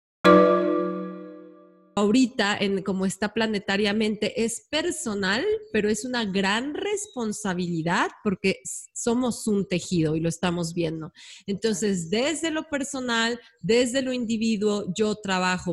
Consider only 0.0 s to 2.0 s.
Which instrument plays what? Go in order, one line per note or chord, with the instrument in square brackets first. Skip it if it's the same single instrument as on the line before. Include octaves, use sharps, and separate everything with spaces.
[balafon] F#3 D#4 F4 B4 D5 D6